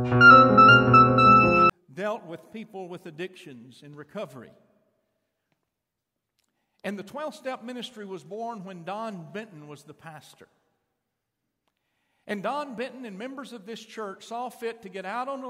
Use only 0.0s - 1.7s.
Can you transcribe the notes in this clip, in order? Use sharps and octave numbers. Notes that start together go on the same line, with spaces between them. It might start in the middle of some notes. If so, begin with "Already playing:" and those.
Already playing: B2
B2
F6
C4 E6
G#3
E6
B2 F6
B2
E6
C4
E6
G#3
F3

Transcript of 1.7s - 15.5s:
dealt with people with addictions in recovery. And the 12 step ministry was born when Don Benton was the pastor. And Don Benton and members of this church saw fit to get out on a